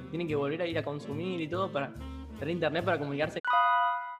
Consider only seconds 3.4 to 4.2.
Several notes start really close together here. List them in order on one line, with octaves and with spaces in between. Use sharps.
F#6 B5 D#6 F5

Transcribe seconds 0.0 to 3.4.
tiene que volver a ir a consumir y todo para internet para comunicarse